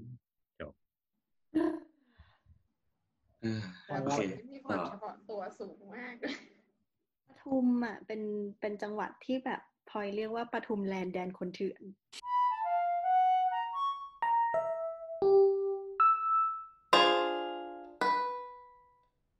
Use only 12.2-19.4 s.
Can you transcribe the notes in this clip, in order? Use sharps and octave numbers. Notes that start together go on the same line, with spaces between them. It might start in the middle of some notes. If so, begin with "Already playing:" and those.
B5
A5
F5
F#5
A#5
C#6
A#5
E5
G4
E6
D4 F4 G#4 C5
B4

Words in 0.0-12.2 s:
เออแต่โอเราเคมีความเฉพาะตัวสูงมากเลยปทุมอะเป็นเป็นจังหวัดที่แบบพลอยเรียกว่าปทุมแลนด์แดนคนเถื่อน